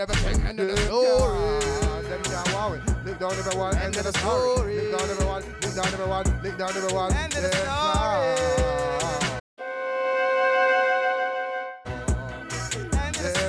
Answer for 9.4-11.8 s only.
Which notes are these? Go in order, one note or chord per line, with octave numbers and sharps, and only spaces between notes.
C5 F#5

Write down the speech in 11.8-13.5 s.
Of the